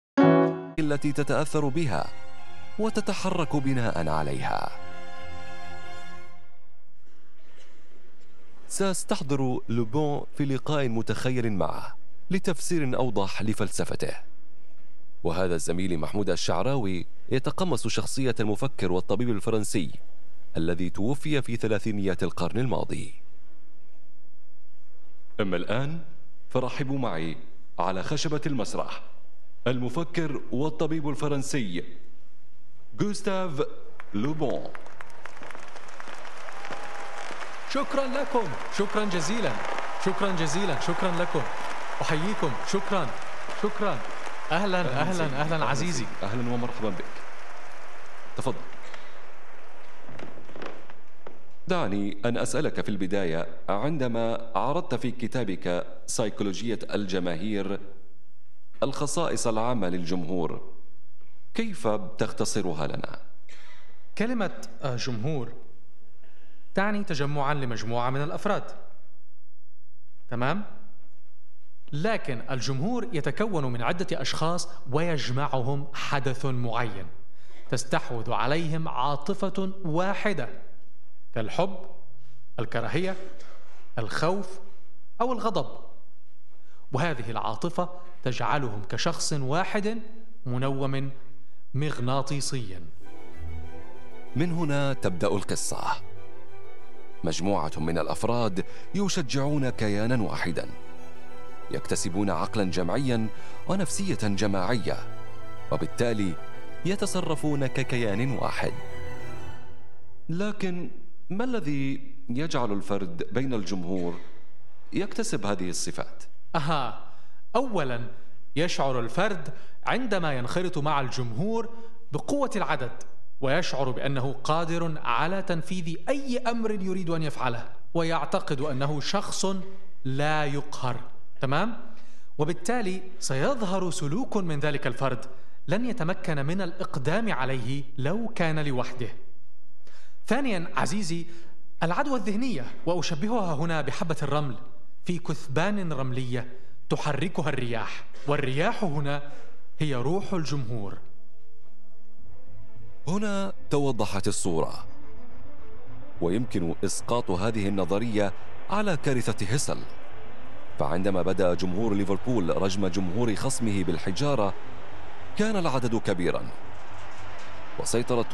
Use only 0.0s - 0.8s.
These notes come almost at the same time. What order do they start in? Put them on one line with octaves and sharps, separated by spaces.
C#4 F#4 E3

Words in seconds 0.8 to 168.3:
التي تتأثر بها وتتحرك بناء عليها. سأستحضر لوبون في لقاء متخيل معه لتفسير أوضح لفلسفته. وهذا الزميل محمود الشعراوي يتقمص شخصية المفكر والطبيب الفرنسي الذي توفي في ثلاثينيات القرن الماضي. أما الآن فرحبوا معي على خشبة المسرح. المفكر والطبيب الفرنسي جوستاف لوبون. شكرا لكم. شكرا جزيلا. شكرا جزيلا. شكرا لكم. أحييكم. شكرا. شكرا. أهلا أهلا أهلا, أهلا عزيزي. أهلا ومرحبا بك. تفضل. دعني أن أسألك في البداية عندما عرضت في كتابك سيكولوجية الجماهير الخصائص العامة للجمهور كيف تختصرها لنا؟ كلمة جمهور تعني تجمعا لمجموعة من الأفراد. تمام؟ لكن الجمهور يتكون من عدة أشخاص ويجمعهم حدث معين تستحوذ عليهم عاطفة واحدة كالحب الكراهية الخوف أو الغضب. وهذه العاطفة تجعلهم كشخص واحد منوم مغناطيسيا. من هنا تبدأ القصة. مجموعة من الأفراد يشجعون كيانا واحدا. يكتسبون عقلا جمعيا ونفسية جماعية وبالتالي يتصرفون ككيان واحد. لكن ما الذي يجعل الفرد بين الجمهور يكتسب هذه الصفات؟ أها اولا يشعر الفرد عندما ينخرط مع الجمهور بقوة العدد ويشعر بأنه قادر على تنفيذ أي أمر يريد أن يفعله ويعتقد أنه شخص لا يقهر. تمام؟ وبالتالي سيظهر سلوك من ذلك الفرد لن يتمكن من الإقدام عليه لو كان لوحده. ثانيا عزيزي العدوى الذهنية وأشبهها هنا بحبة الرمل في كثبان رملية تحركها الرياح والرياح هنا هي روح الجمهور. هنا توضحت الصورة ويمكن إسقاط هذه النظرية على كارثة هيسل. فعندما بدا جمهور ليفربول رجم جمهور خصمه بالحجارة كان العدد كبيرا. وسيطرت